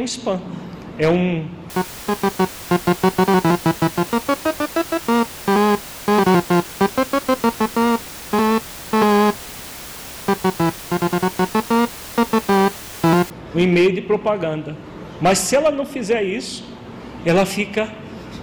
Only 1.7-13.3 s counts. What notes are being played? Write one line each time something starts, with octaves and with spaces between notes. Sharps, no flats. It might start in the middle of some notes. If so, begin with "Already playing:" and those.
F#3
G#3
G3
F#3
F3
F3
F#3
F#3
G3
F#3
E3
F3
E3
E3
F3
A#3
C#4
D#4
D4
E4
E4
A#3
G3
G#3
G#3
G3
F#3
F3
F3
G3
C4
C#4
C4
A#3
A3
A#3
G#3
A3
A3
G#3
G3
F#3
E3
F3
F3
F3
F#3
F#3
A3
A#3
A#3
A3
G3
E3
F3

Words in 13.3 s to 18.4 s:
um e-mail de propaganda. Mas se ela não fizer isso, ela fica